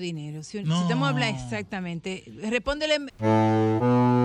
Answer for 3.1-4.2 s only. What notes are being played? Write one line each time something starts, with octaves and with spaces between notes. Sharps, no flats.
A2
B2